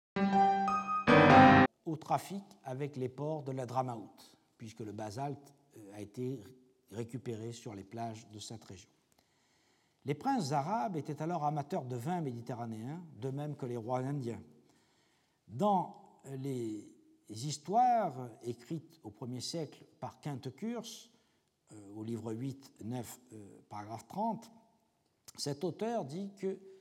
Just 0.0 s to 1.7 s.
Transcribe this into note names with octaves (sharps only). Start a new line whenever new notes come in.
G3
G5
D#6
G1 D#3 B3 D4 G6
G#1 G2 C3 C4 F5 G5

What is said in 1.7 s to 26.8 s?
au trafic avec les ports de la Dramaout, puisque le basalte euh, a été récupéré sur les plages de cette région. Les princes arabes étaient alors amateurs de vin méditerranéen, de même que les rois indiens. Dans les histoires écrites au 1er siècle par Quinte Curse, euh, au livre 8, 9, euh, paragraphe 30, cet auteur dit que